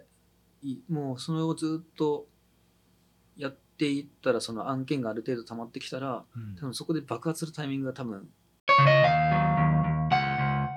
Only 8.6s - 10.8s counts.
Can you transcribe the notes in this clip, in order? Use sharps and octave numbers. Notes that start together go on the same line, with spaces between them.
C#5
C#3
D#5
D#2 F5
F#3
D#2
D#2
C#2 F#5
C#2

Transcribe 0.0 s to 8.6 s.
いもうそれをずっとやっていったらその案件がある程度溜まってきたらうん。多分そこで爆発するタイミングが多分